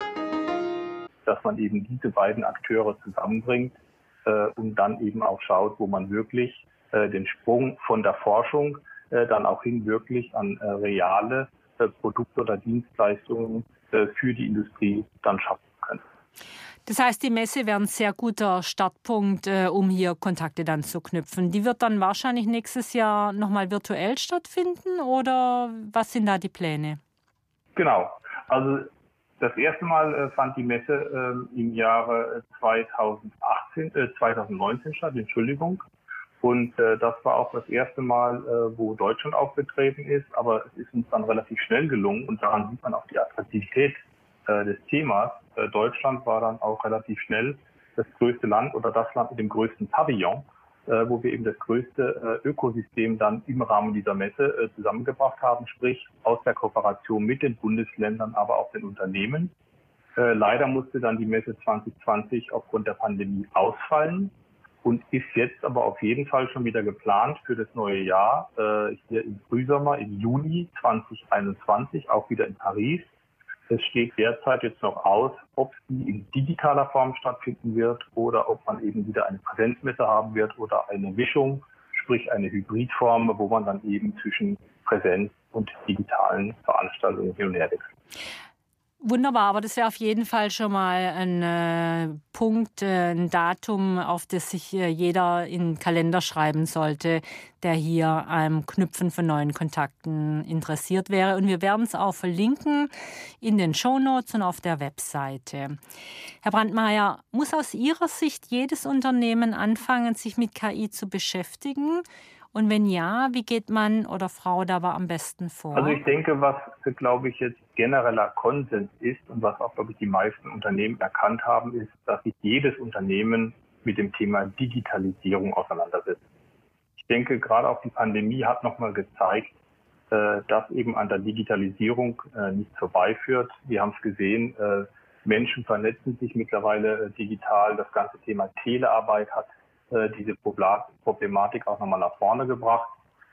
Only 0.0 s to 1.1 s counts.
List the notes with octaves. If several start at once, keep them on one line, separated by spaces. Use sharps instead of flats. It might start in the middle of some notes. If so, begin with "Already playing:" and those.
G#4
D#4
D#4
F4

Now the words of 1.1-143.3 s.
dass man eben diese beiden Akteure zusammenbringt äh, und dann eben auch schaut, wo man wirklich äh, den Sprung von der Forschung äh, dann auch hin wirklich an äh, reale äh, Produkte oder Dienstleistungen äh, für die Industrie dann schaffen können. Das heißt, die Messe wäre ein sehr guter Startpunkt, äh, um hier Kontakte dann zu knüpfen. Die wird dann wahrscheinlich nächstes Jahr nochmal virtuell stattfinden oder was sind da die Pläne? Genau. Also das erste Mal äh, fand die Messe äh, im Jahre 2018, äh, 2019 statt, Entschuldigung. Und äh, das war auch das erste Mal, äh, wo Deutschland aufgetreten ist. Aber es ist uns dann relativ schnell gelungen und daran sieht man auch die Attraktivität äh, des Themas. Äh, Deutschland war dann auch relativ schnell das größte Land oder das Land mit dem größten Pavillon, äh, wo wir eben das größte äh, Ökosystem dann im Rahmen dieser Messe äh, zusammengebracht haben, sprich aus der Kooperation mit den Bundesländern, aber auch den Unternehmen. Äh, leider musste dann die Messe 2020 aufgrund der Pandemie ausfallen und ist jetzt aber auf jeden Fall schon wieder geplant für das neue Jahr, äh, hier im Frühsommer, im Juni 2021, auch wieder in Paris. Es steht derzeit jetzt noch aus, ob sie in digitaler Form stattfinden wird oder ob man eben wieder eine Präsenzmesse haben wird oder eine Mischung, sprich eine Hybridform, wo man dann eben zwischen Präsenz und digitalen Veranstaltungen hin und her wechselt. Wunderbar, aber das wäre auf jeden Fall schon mal ein äh, Punkt, äh, ein Datum, auf das sich äh, jeder in den Kalender schreiben sollte, der hier am Knüpfen von neuen Kontakten interessiert wäre. Und wir werden es auch verlinken in den Shownotes und auf der Webseite. Herr Brandmeier, muss aus Ihrer Sicht jedes Unternehmen anfangen, sich mit KI zu beschäftigen? Und wenn ja, wie geht man oder Frau dabei am besten vor? Also ich denke, was, glaube ich, jetzt genereller Konsens ist und was auch, glaube ich, die meisten Unternehmen erkannt haben, ist, dass sich jedes Unternehmen mit dem Thema Digitalisierung auseinandersetzt. Ich denke, gerade auch die Pandemie hat nochmal gezeigt, äh, dass eben an der Digitalisierung äh, nichts vorbeiführt. Wir haben es gesehen, äh, Menschen vernetzen sich mittlerweile digital. Das ganze Thema Telearbeit hat diese Problematik auch nochmal nach vorne gebracht